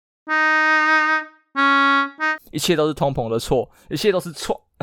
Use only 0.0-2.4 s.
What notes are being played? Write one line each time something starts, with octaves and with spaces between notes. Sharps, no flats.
D#4
C#4
D#4